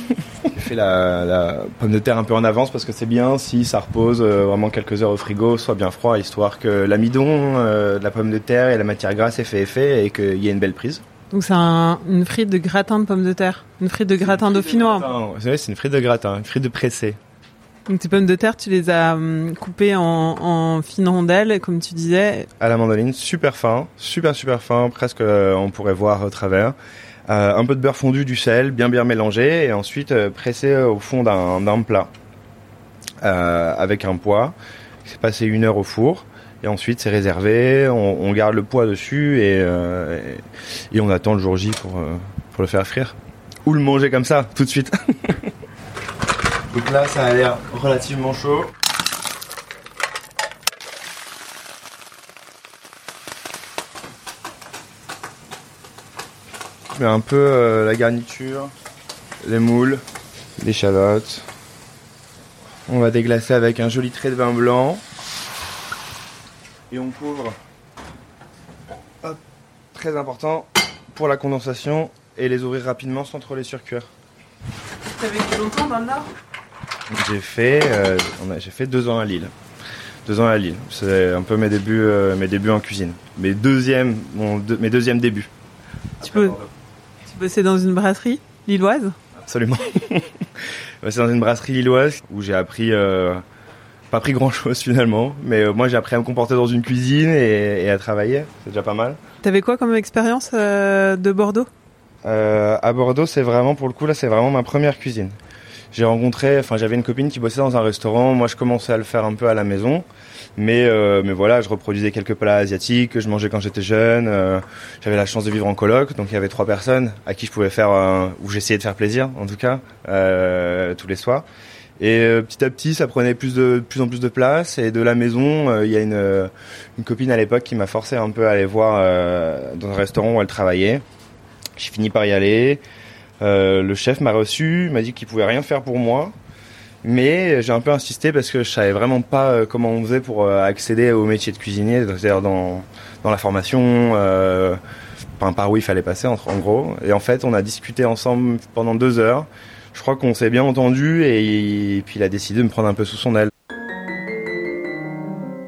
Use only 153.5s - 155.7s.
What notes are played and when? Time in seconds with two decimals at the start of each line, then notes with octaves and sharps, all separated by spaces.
153.70 A#3 G#6
153.89 F#3 A#6
154.08 E3 B6
154.27 A3 C7
154.46 F3 B6
154.65 D4 C7
154.84 D#3 B6
155.04 F#3
155.23 G3
155.42 C4